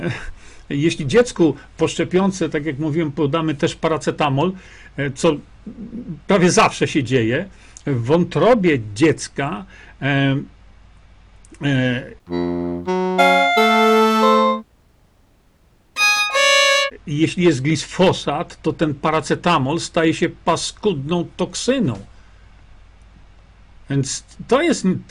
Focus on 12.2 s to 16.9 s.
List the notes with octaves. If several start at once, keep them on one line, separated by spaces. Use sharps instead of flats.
F2
F#3
C#4 F5
A3 A4
C5
G#5 D#6
C#5 D5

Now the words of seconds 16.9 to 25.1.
jeśli jest glisfosat, to ten paracetamol staje się paskudną toksyną. Więc to jest